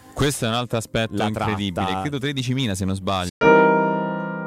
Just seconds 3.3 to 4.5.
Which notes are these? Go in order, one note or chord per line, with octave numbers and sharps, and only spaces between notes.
E3 G3 C4 D#4 A#4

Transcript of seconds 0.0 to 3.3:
Questo è un altro aspetto La incredibile. tratta. Credo 13.000 se non sbaglio.